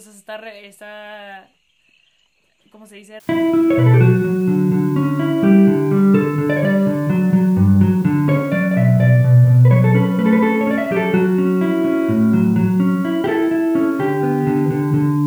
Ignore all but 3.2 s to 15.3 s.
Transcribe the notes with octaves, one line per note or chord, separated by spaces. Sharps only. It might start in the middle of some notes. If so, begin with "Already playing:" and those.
E4
E4
C#5
B2 B4
A4
G4
F#3 F#4
F#3
D3
D3
C#4
E4
G3 G4
D3
G3
D3 A4
D3
D5
C#5
G3 D5
D3
F#3
F#3
G2
F#3
D3
C#4 C#5
F#3 D5
D5
B2 E5
B2 D5
B2
B2
B4
F#3 C#5
A4
C#4 B4
A3 B4
A4
B4
C#4 A4
C#5
C#4 D5
E5
F#3 G4
A4
F#3 F#4
C#4
E4
C#4
A2
F#3
F#3
C#4
E4
G4
E4 A4
E4
C#4
D3 G4
B3
D3
D3
D3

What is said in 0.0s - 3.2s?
O sea, se está. re- está ¿Cómo se dice?